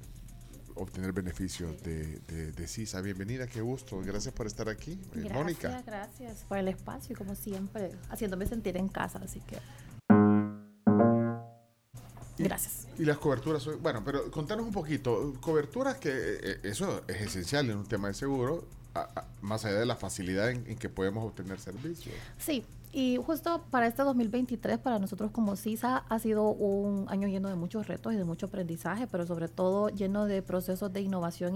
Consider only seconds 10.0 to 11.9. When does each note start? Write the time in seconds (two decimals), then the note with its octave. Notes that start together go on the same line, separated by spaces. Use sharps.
10.10 G#2
10.87 G#2
10.99 A#2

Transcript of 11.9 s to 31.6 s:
gracias. Y las coberturas, bueno, pero contanos un poquito, coberturas que eh, eso es esencial en un tema de seguro, a- a- más allá de la facilidad en, en que podemos obtener servicios. Sí, y justo para este 2023, para nosotros como CISA, ha sido un año lleno de muchos retos y de mucho aprendizaje, pero sobre todo lleno de procesos de innovación